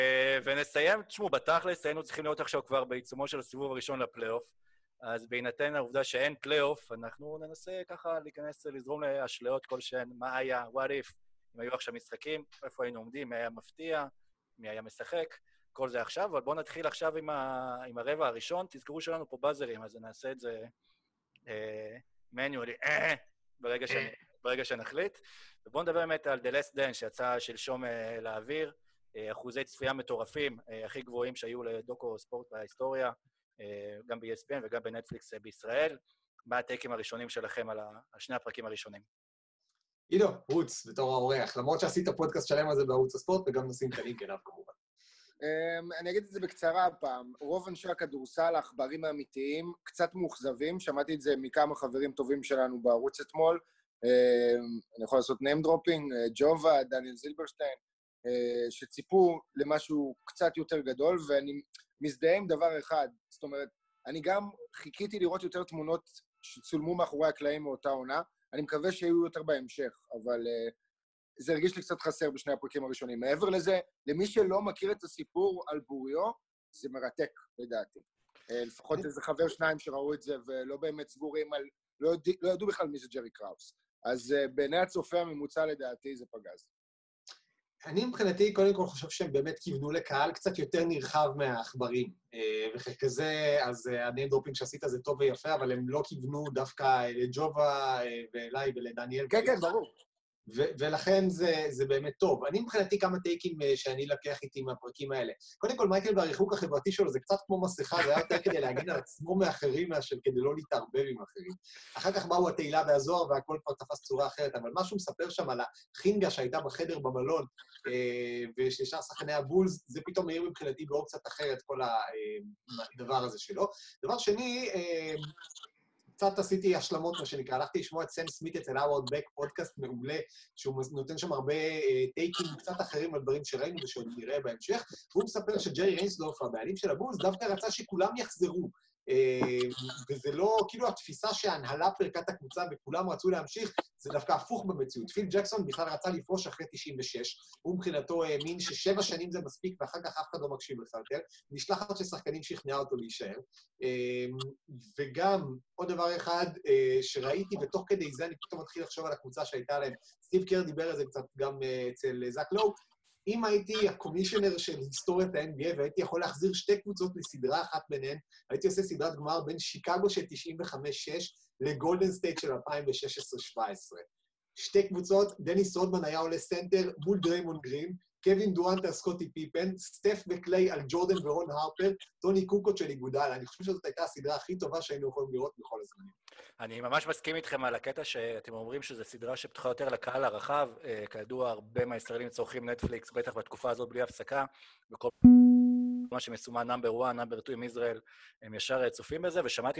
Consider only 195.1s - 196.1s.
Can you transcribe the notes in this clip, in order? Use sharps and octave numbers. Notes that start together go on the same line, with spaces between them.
B3